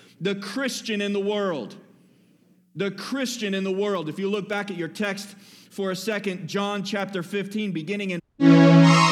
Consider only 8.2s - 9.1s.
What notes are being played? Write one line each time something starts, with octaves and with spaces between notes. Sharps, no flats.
E3 C#4
A#5 C6 C#6 D#6 E6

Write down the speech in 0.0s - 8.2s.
the Christian in the world. The Christian in the world. If you look back at your text for a second, John chapter 15, beginning in